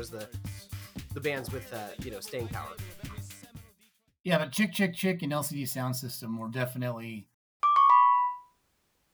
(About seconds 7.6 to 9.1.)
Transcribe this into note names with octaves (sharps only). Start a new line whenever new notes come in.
D6
C#6
B5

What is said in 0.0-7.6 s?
as the the bands with uh, you know staying power. Yeah, but Chick Chick Chick and LCD Soundsystem were definitely